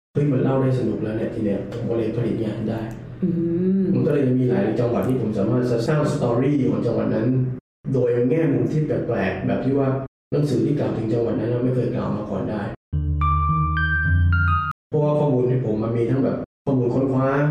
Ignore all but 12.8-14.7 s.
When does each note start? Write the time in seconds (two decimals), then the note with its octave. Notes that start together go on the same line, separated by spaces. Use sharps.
12.93 D#2 D3
13.21 D6
13.49 D#2 D#3
13.77 G6
14.05 F2 D3
14.33 F6
14.48 D#6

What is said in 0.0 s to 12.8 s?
เฮ้ยมันเล่าได้สนุกแล้วเนี่ยทีเนี้ยผมก็เลยผลิตงานได้อืมผมก็เลยมีหลายจังหวัดที่ผมสามารถจะสร้างสตอรี่ของจังหวัดนั้นโดยแง่มุมที่แปลกๆแบบที่ว่าหนังสือที่กล่าวถึงจังหวัดนั้นไม่เคยกล่าวมาก่อนได้